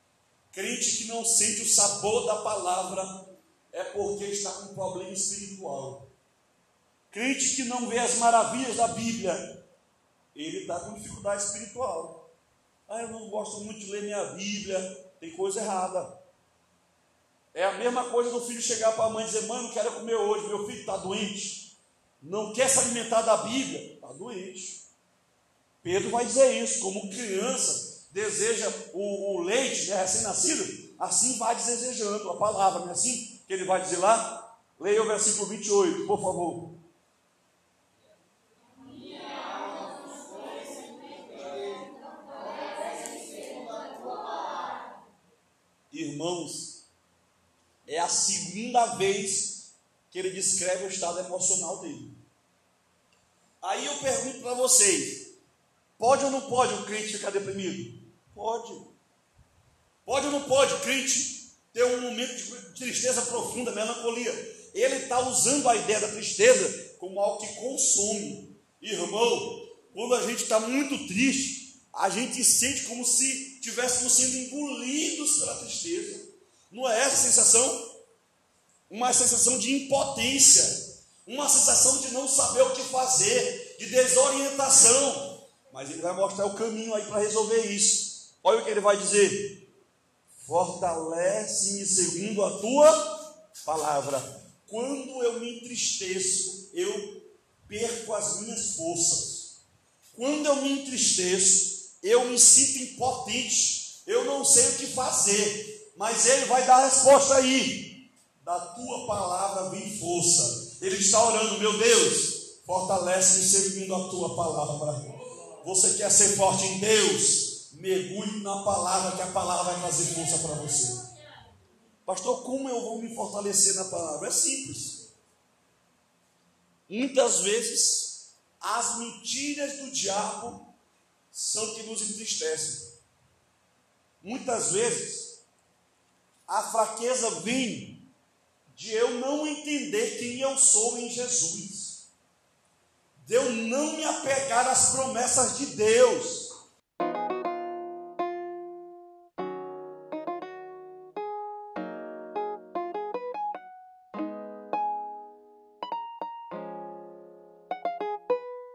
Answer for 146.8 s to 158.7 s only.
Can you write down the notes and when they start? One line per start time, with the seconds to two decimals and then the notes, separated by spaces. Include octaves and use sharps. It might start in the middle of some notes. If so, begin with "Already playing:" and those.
147.00 F3 B3 D#4 F4
147.15 G#4
147.30 F#4
147.45 F4
148.19 F4
149.38 D#3 F#3 C#4 F#4
150.12 D#4
150.27 F4
150.42 F#4
151.16 G#4
151.76 F#3 A#3 D#4
152.36 G#4
152.75 F4
152.94 G#4
153.14 B4
153.34 G#5
153.55 F#5
154.14 G#3 B3 D#4
154.73 G#5
155.83 B5
155.92 A#5
156.21 A#5
156.51 F3 G#3 C#4
157.71 F#5
157.85 F5
158.00 G#4
158.30 B4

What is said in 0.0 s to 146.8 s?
Crente que não sente o sabor da palavra é porque está com um problema espiritual. Crente que não vê as maravilhas da Bíblia, ele está com dificuldade espiritual. Ah, eu não gosto muito de ler minha Bíblia, tem coisa errada. É a mesma coisa do filho chegar para a mãe e dizer: Mãe, não quero comer hoje, meu filho está doente, não quer se alimentar da Bíblia, está doente. Pedro vai dizer isso, como criança deseja o, o leite, né, recém-nascido, assim vai desejando a palavra, não é assim que ele vai dizer lá? Leia o versículo 28, por favor. Irmãos, é a segunda vez que ele descreve o estado emocional dele. Aí eu pergunto para vocês: Pode ou não pode o crente ficar deprimido? Pode. Pode ou não pode o crente ter um momento de tristeza profunda, melancolia? Ele está usando a ideia da tristeza como algo que consome. Irmão, quando a gente está muito triste, a gente sente como se estivéssemos sendo engolidos pela tristeza. Não é essa a sensação? Uma sensação de impotência, uma sensação de não saber o que fazer, de desorientação. Mas ele vai mostrar o caminho aí para resolver isso. Olha o que ele vai dizer: Fortalece-me segundo a tua palavra. Quando eu me entristeço, eu perco as minhas forças. Quando eu me entristeço, eu me sinto impotente. Eu não sei o que fazer. Mas ele vai dar a resposta aí. Da tua palavra vem força. Ele está orando, meu Deus, fortalece-me segundo a tua palavra. Você quer ser forte em Deus? Mergulhe na palavra, que a palavra vai trazer força para você. Pastor, como eu vou me fortalecer na palavra? É simples. Muitas vezes, as mentiras do diabo são que nos entristecem. Muitas vezes, a fraqueza vem de eu não entender quem eu sou em Jesus de eu não me apegar às promessas de Deus,